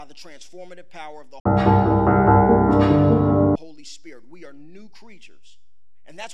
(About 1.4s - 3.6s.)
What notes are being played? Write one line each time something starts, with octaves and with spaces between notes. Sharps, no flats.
C2
C2
C2
C2
C2
A#3
G2
D3
A#3
G2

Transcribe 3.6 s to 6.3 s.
Holy Spirit. We are new creatures. And that's